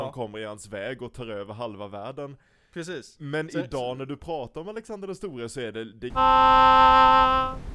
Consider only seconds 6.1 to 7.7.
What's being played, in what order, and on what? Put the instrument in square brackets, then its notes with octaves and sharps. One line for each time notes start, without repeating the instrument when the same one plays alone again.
[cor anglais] C4 [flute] A5